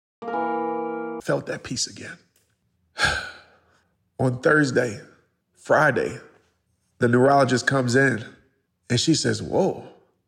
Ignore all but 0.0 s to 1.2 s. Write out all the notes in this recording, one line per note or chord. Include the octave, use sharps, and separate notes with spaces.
A#3
A#4
E3